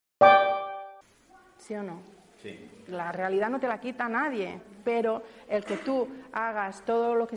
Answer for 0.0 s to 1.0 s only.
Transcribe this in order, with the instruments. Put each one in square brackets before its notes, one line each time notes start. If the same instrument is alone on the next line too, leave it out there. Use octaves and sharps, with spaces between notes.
[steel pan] D5 G5 D6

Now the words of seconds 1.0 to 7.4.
¿Sí o no? Sí. La realidad no te la quita nadie, pero el que tú hagas todo lo que